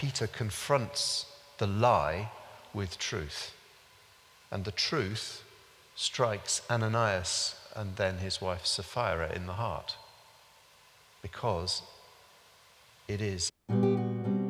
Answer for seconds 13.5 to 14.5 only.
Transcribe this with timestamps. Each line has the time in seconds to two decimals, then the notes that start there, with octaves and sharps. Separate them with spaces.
13.69 A#2 G3 B3 F#4
13.83 G4
13.97 F#4
14.24 B2 G3 C4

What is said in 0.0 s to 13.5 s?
Peter confronts the lie with truth. And the truth strikes Ananias and then his wife Sapphira in the heart because it is